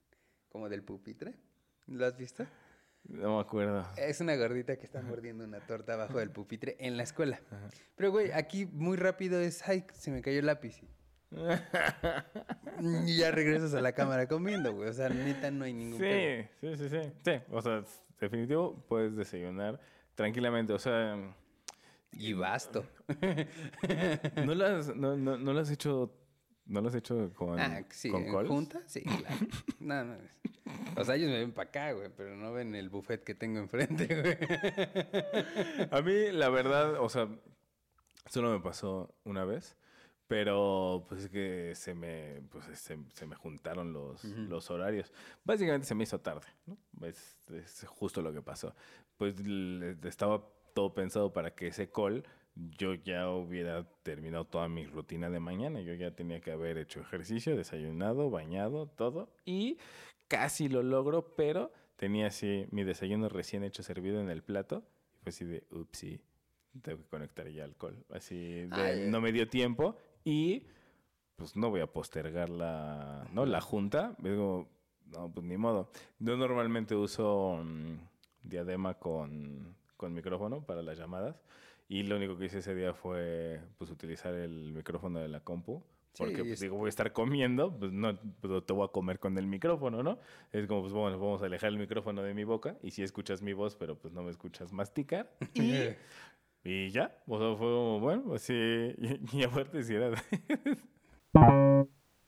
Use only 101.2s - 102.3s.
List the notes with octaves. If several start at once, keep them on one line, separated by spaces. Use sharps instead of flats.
D#3
A#2
C#3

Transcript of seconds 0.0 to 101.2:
como del pupitre. ¿Lo has visto? No me acuerdo. Es una gordita que está mordiendo una torta abajo del pupitre en la escuela. Pero, güey, aquí muy rápido es, ay, se me cayó el lápiz. Y ya regresas a la cámara comiendo, güey. O sea, neta, no hay ningún pedo. Sí, sí, sí, sí. Sí, o sea, definitivo puedes desayunar tranquilamente. O sea, Y basto. ¿no lo has, no, no, no lo has hecho, no lo has hecho con, Ah, sí, con ¿en cols? junta? Sí, claro. No, no. O sea, ellos me ven para acá, güey, pero no ven el buffet que tengo enfrente, güey. A mí, la verdad, o sea, solo me pasó una vez. Pero pues es que se me, pues, se, se me juntaron los, los horarios. Básicamente se me hizo tarde, ¿no? Es, es justo lo que pasó. Pues estaba todo pensado para que ese call yo ya hubiera terminado toda mi rutina de mañana. Yo ya tenía que haber hecho ejercicio, desayunado, bañado, todo. Y casi lo logro, pero tenía así mi desayuno recién hecho servido en el plato. Y fue así de, upsí, tengo que conectar ya alcohol. Así de, Ay. no me dio tiempo y pues no voy a postergar la, ¿no? la junta. Digo, no, pues ni modo. Yo normalmente uso mm, diadema con, con micrófono para las llamadas y lo único que hice ese día fue pues utilizar el micrófono de la compu. Sí, Porque pues, es- digo, voy a estar comiendo, pues no pues, te voy a comer con el micrófono, ¿no? Es como, pues bueno, vamos a alejar el micrófono de mi boca y si escuchas mi voz, pero pues no me escuchas masticar. Y, y ya, o sea, fue como, bueno, así, y, y aparte si era